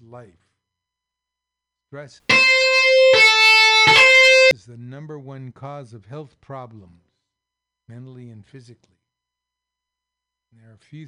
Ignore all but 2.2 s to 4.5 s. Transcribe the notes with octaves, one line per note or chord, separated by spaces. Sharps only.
C5
A4
A4
C5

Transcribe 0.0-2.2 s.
life. Stress